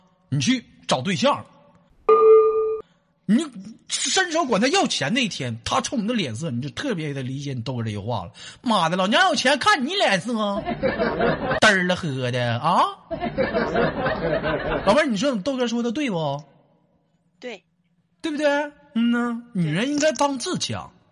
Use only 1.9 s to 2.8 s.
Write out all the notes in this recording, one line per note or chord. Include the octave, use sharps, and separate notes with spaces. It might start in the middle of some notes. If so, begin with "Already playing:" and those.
A4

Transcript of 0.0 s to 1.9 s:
你去找对象，